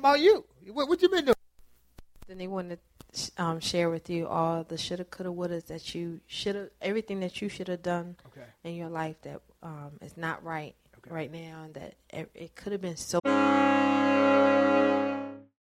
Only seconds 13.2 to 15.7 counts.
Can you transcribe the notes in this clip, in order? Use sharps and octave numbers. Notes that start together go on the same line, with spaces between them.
G#2 C#4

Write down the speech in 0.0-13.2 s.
them about you. What, what you been doing? Then they want to um, share with you all the shoulda, coulda, wouldas that you shoulda, everything that you should have done Okay. in your life that um, is not right Okay. right now, and that it, it could have been so